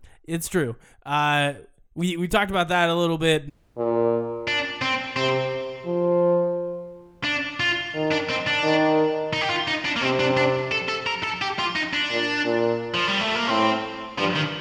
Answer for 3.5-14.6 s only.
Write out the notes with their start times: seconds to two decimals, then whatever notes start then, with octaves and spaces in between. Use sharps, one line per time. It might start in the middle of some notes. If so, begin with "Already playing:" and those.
3.77 A#2
4.48 D4
4.82 C4
5.16 C3 C4
5.86 F3
7.24 D4
7.60 F4
7.94 D#3
8.11 D4
8.29 C4
8.46 D4
8.63 D#3
9.33 D#4
9.41 G4
9.50 F4
9.68 D#4
9.85 D4
9.96 A#3
10.02 C3 C4
10.19 D4
10.37 D4
10.72 A4
10.89 A4
11.06 A#4
11.23 A4
11.42 G4
11.59 F4
11.76 D#4
11.94 D4
12.10 A#2
12.45 A#2
12.94 F3
13.08 G3
13.21 A3
13.36 A#3
13.48 A2 C4
14.18 G2 F3
14.36 D#3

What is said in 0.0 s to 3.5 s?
it's true. Uh, we we talked about that a little bit.